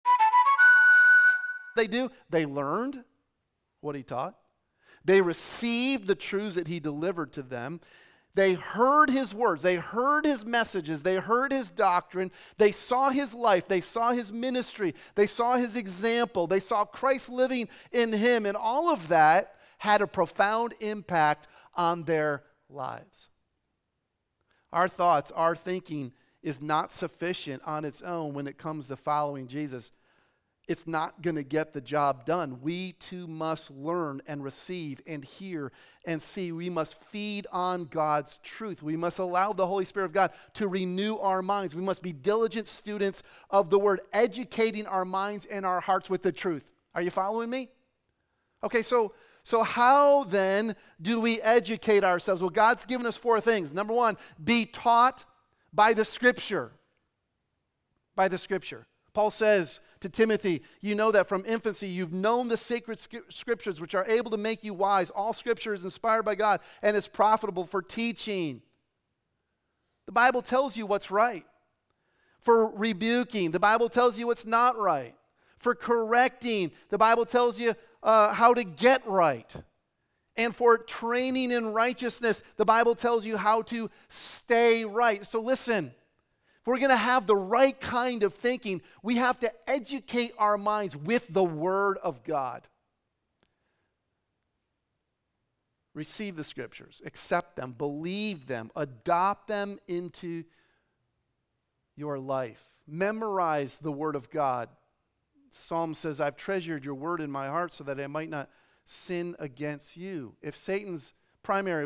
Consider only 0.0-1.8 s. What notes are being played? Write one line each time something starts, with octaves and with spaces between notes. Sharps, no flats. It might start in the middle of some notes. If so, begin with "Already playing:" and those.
B5
A5
B5
C#6
F#6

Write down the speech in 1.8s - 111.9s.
they do? They learned what he taught. They received the truths that he delivered to them. They heard his words, they heard his messages, they heard his doctrine, they saw his life, they saw his ministry, they saw his example, they saw Christ living in him, and all of that had a profound impact on their lives. Our thoughts, our thinking is not sufficient on its own when it comes to following Jesus it's not going to get the job done. We too must learn and receive and hear and see. We must feed on God's truth. We must allow the Holy Spirit of God to renew our minds. We must be diligent students of the Word, educating our minds and our hearts with the truth. Are you following me? Okay, so, so how then do we educate ourselves? Well, God's given us four things. Number one, be taught by the Scripture. By the Scripture. Paul says to Timothy, You know that from infancy you've known the sacred scriptures, which are able to make you wise. All scripture is inspired by God and is profitable for teaching. The Bible tells you what's right. For rebuking, the Bible tells you what's not right. For correcting, the Bible tells you uh, how to get right. And for training in righteousness, the Bible tells you how to stay right. So listen. We're going to have the right kind of thinking, we have to educate our minds with the Word of God. Receive the Scriptures, accept them, believe them, adopt them into your life. Memorize the Word of God. Psalm says, I've treasured your Word in my heart so that I might not sin against you. If Satan's primary